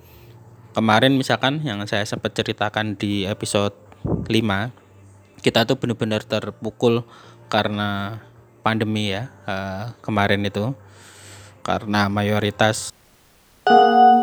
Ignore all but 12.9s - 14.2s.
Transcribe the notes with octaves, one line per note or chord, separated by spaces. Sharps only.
A#3 G#4 F#5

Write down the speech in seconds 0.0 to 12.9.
kemarin misalkan yang saya sempat ceritakan di episode 5 kita tuh benar-benar terpukul karena pandemi ya uh, kemarin itu. Karena mayoritas